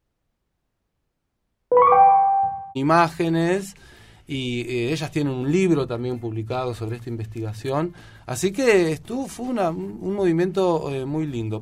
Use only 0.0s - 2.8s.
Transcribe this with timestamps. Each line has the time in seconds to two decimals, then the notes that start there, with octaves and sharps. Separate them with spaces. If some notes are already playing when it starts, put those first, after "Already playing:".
1.72 B4
1.77 B5
1.82 C#6
1.87 D6
1.92 G5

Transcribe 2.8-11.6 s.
imágenes y eh, ellas tienen un libro también publicado sobre esta investigación así que estuvo fue una- un movimiento eh, muy lindo